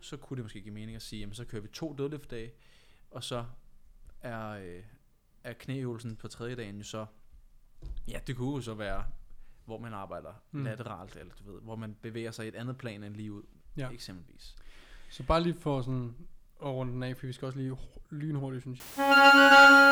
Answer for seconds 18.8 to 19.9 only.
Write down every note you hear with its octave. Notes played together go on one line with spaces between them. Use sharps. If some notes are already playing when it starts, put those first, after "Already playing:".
C#4
F6
C#4
F6
C#4 F#6
C#4 F6
C#4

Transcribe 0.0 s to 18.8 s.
så kunne det måske give mening at sige, jamen så kører vi to dødløftdage, og så er, øh, er knæøvelsen på tredje dagen jo så, ja, det kunne jo så være, hvor man arbejder Mm. lateralt, eller du ved, hvor man bevæger sig i et andet plan end lige ud, Ja. eksempelvis. Så bare lige for sådan at runde den af, for vi skal også lige hu- lynhurtigt, synes